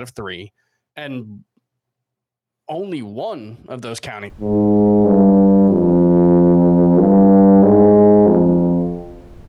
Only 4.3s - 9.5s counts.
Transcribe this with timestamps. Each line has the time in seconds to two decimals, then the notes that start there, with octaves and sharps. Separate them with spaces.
4.41 G#2
5.05 G2
5.70 F2
6.98 G2
7.63 G#2
8.27 F2